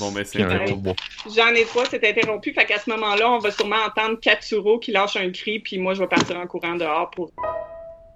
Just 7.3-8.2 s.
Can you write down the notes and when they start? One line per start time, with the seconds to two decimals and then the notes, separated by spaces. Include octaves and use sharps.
7.38 B5
7.43 D#5
7.49 E5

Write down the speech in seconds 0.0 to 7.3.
Bon, ben, c'est un. 3. J'en ai trois, c'est interrompu. Fait qu'à ce moment-là, on va sûrement entendre Katsuro qui lâche un cri, puis moi, je vais partir en courant dehors pour...